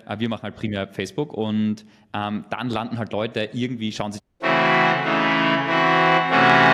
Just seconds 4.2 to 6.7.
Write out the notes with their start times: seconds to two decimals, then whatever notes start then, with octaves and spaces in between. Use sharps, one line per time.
4.42 C#3 E3 A3 C4 F#4
5.05 C#3 E3 A3 D#4
5.66 E3 C4 F#4
6.30 C3 E3 A3 C#4 F#4